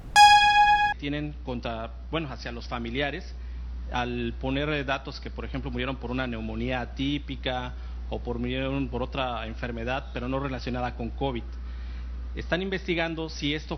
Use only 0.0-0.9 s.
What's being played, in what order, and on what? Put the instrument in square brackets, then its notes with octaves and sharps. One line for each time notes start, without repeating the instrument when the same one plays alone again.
[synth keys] G#5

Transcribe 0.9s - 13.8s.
tienen contra, bueno, hacia los familiares, al poner datos que, por ejemplo, murieron por una neumonía atípica o por murieron por otra enfermedad, pero no relacionada con COVID. Están investigando si esto